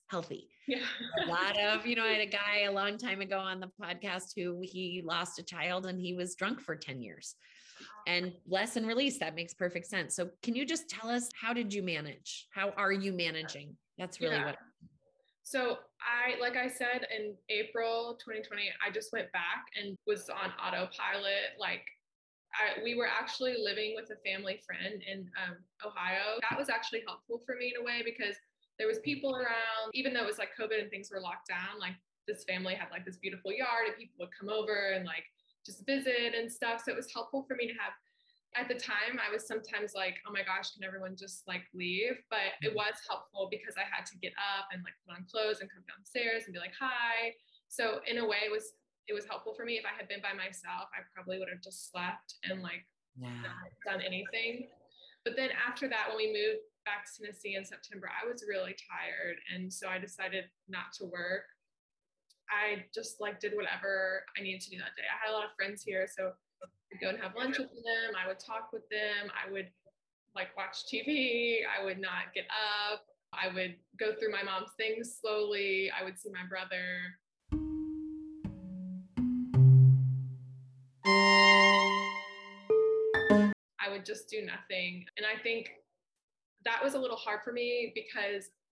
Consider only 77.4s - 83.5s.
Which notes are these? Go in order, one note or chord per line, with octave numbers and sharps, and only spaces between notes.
D#4
F#3
B3
C3
G3 A#5 C6
A4
A6
G#3